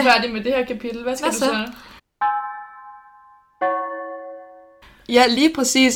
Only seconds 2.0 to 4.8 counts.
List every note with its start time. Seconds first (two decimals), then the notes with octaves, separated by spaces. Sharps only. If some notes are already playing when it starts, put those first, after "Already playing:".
2.21 G#5 C6 E6 G6 A6
3.61 E4 C#5 F#5 C#6 A6